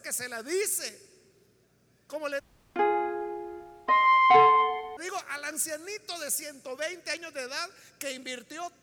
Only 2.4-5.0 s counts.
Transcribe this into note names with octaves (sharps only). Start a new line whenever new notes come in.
F4 G#4
D#5 C6
A4 F#5